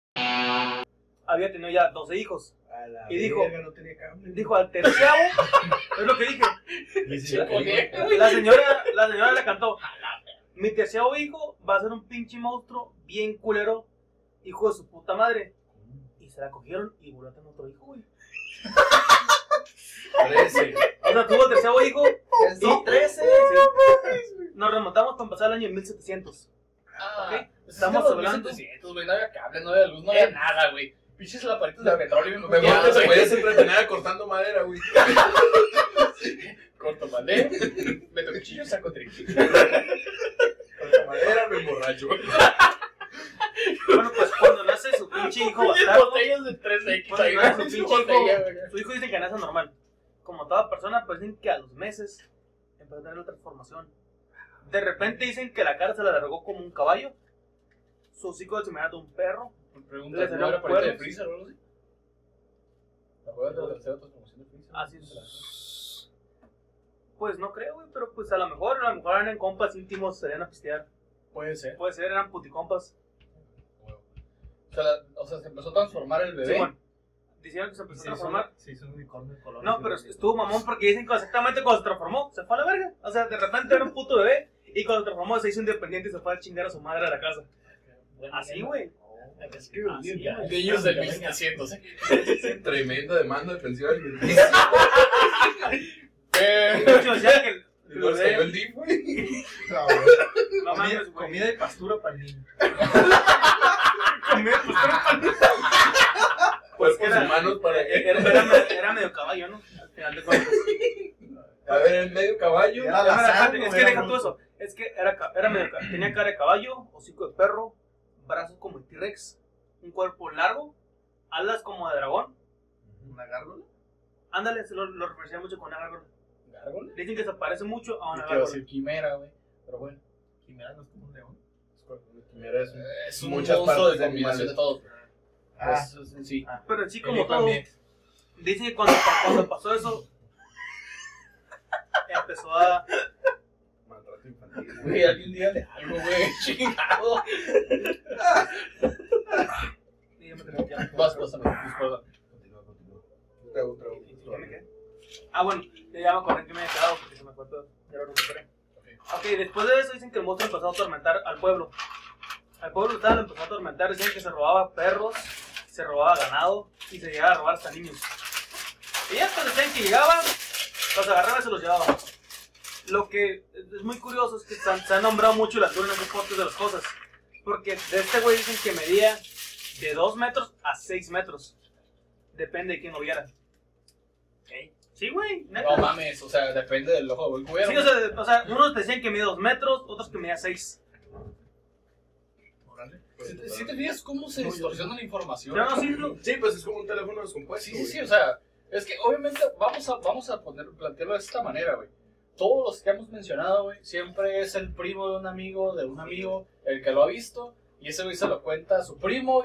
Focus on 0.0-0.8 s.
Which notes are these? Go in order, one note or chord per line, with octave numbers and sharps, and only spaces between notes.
B2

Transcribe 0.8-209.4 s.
había tenido ya 12 hijos. Y dijo- no tenía. Dijo al terciavo, es lo que dije. Y si la señora, la señora le cantó. Mi terciavo hijo va a ser un pinche monstruo bien culero, hijo de su puta madre. Y se la cogieron y volvió a tener otro hijo, güey. O sea, tuvo el terciavo hijo. Y 13. Nos remontamos para empezar el año 1700. Ah, Ok. Estamos hablando. güey. No había cable, no había luz, no había nada, güey. Pinches laparitos de petróleo. copiados, te güey. puedes entretener cortando madera, güey. Corto madera. Meto cuchillo, saco triqui. Corto madera, me emborracho. Bueno, pues cuando nace su pinche hijo bastardo, botellas de 3X. Bueno, ahí, no, güey, su pinche güey. su hijo dice que nace normal. Como toda persona, pues dicen que a los meses empezó a tener la transformación. De repente dicen que la cara se le alargó como un caballo. Su hocico de un perro. Pregunta, Le ¿no salieron era pariente de. Freezer o algo así? ¿Te acuerdas de la tercera transformación de Freezer? Así es. Pues no creo, güey, pero pues a lo mejor, a lo mejor eran compas íntimos, salían a pistear. Puede ser. Puede ser, eran puticompas. O sea, la- o sea, se empezó a transformar el bebé. Simón. Dijeron que se empezó a transformar. Se hizo un unicornio de color. No, pero estuvo mamón porque dicen que exactamente cuando se transformó, se fue a la verga. O sea, de repente era un puto bebé y cuando se transformó se hizo independiente y se fue a chingar a su madre a la casa. Así, güey. Niños del 1700, ¿eh? Tremenda demanda defensiva del bebé. Eh, De hecho, decía que el- el DIF, güey. no Comida, mames, güey. comida y pastura para el niño. Comida, pues, pero- Cuerpos era- humanos para era, era, me- era medio caballo, ¿no? Al final de cuentas. A ver, en medio caballo. Era la es que era deja todo eso. Es que era, era medio tenía cara de caballo, hocico de perro, brazos como de T-Rex, un cuerpo largo, alas como de dragón. ¿Una gárgola? Ándale, se lo, lo referencia mucho con una gárgola. ¿Gárgola? Dicen que se parece mucho a una Yo quiero gárgola. decir quimera, güey. Pero bueno. Quimera no es como un león. Mira, es un- Es un Muchas partes de combinación de todos. Ah. Pues, es en sí. Pero en sí, El como todo, también. dicen que cuando, cuando pasó eso, empezó a. infantil. Güey, alguien dígale algo, güey. Chingado. Dígame. Vas, pásame. Disculpa. Continúa, continúa. Trago, trago. Ah, bueno, ya me acordé que me había quedado porque se me todo. Ya lo recuperé. Ok, después de eso dicen que el monstruo empezó a atormentar al pueblo. Al pueblo lo empezó a atormentar. Dicen que se robaba perros, se robaba ganado y se llegaba a robar hasta niños. Y ya pues decían que llegaban, los agarraba y se los llevaba. Lo que es muy curioso es que se han, se han nombrado mucho la altura en esos cortes de las cosas. Porque de este güey dicen que medía de 2 metros a 6 metros. Depende de quién lo viera. Sí, güey. No mames, o sea, depende del ojo del cubero. Sí, o sea, de- o sea, unos decían que medía 2 metros, otros que medía 6. Órale. Si te, si te fijas cómo se distorsiona la información. Pero no, sí, lo- Sí, pues es como un teléfono descompuesto. Sí, sí, sí, o sea, es que obviamente vamos a, vamos a poner, plantearlo de esta manera, güey. Todos los que hemos mencionado, güey, siempre es el primo de un amigo, de un amigo, el que lo ha visto, y ese güey se lo cuenta a su primo,